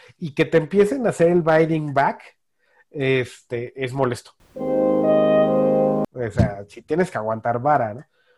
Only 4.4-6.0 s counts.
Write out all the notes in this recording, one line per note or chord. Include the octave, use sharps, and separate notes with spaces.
D#2 D#3 G#3 C4 C5
D#5
C5